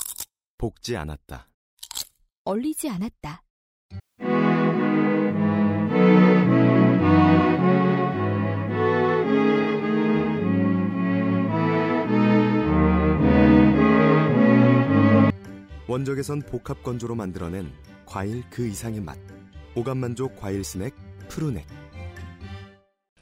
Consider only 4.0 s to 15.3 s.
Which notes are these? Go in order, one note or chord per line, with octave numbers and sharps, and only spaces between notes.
E3 G#3 B3 F#4
D#3 G#3 B3
G#2 E3 G#3
D#3 F#3 B3 D#4 A4
B2 F#3 A3 C#4 E4
F#2 E3 B3 D#4 F#4
C#3 F#3 A3 C#4 F#4
G#2 E3 G#3 C#4
E3 B3 F#4 A4
D#3 A3 C#4 G#4
E2 D#3 A3 D#4 G#4
G#2 F#3 C#4
A2 F#3 A3 C#4
E3 B3 E4 A4
B2 G#3 D#4 A4
D#2 D#3 F#3
D#2 C#3 G#3 B3 D#4
D#3 A3 C#4 G#4
B2 A3 C#4
G#2 D#3 A3 C#4